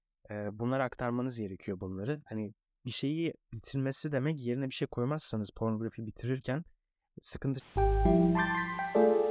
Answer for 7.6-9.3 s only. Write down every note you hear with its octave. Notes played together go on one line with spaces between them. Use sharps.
G#1 G4 G5
F3 G3 E4 G4
A5 B5 C6 D6 G6 A6
C6 B6
G5
A3 F4 G#4 A4 D5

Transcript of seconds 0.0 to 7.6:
E, bunları aktarmanız gerekiyor bunları. Hani bir şeyi bitirmesi demek yerine bir şey koymazsanız pornografi bitirirken sıkıntı